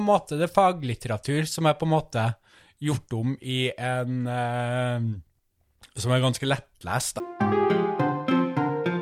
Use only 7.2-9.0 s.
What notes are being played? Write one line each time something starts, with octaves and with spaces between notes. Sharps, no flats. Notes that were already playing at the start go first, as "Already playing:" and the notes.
Already playing: F4
G#2 G4
G#4
G4
F3 G#3
D3 C5
F3 C4
D3 A#4
F3